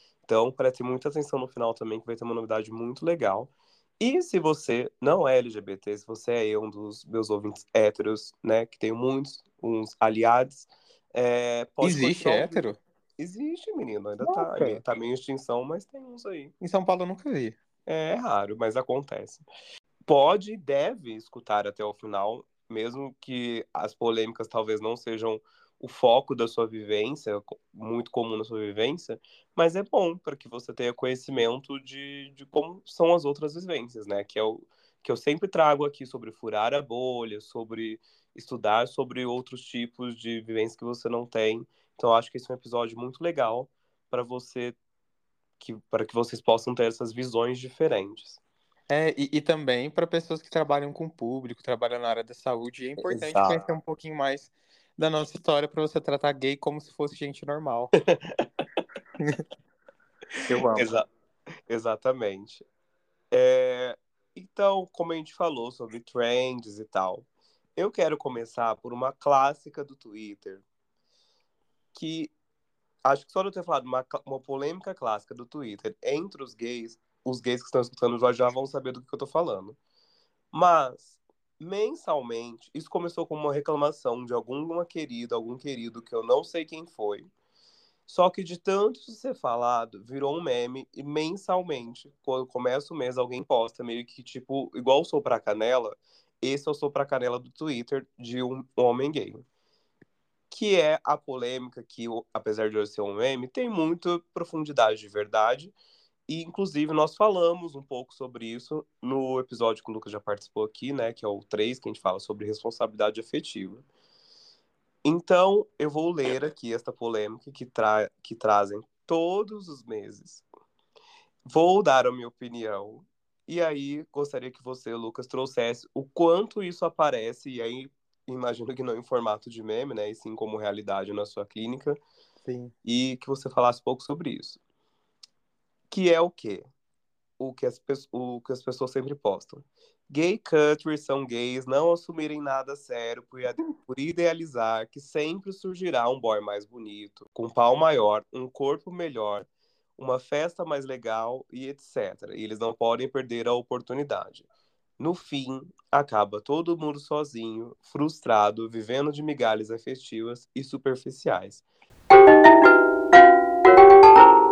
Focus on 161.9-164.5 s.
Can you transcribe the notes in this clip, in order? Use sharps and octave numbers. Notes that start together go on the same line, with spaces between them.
F#4 G4 A4 C5 G5
D#4 D#5
E4 E5
D4 F#4 B4
C#4 F4 F#4 B4 F5
F4 F#4 A#4 C#5 F#5
G4 G5
G4 G5
A4 A5
C#4 E4 G#4 A#4 C5 A#5